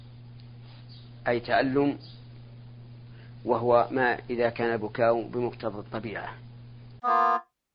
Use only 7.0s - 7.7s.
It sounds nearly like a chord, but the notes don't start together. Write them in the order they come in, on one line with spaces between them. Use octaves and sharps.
B3 A#3 F4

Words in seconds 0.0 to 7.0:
أي تألم وهو ما إذا كان بكاء بمقتضى الطبيعة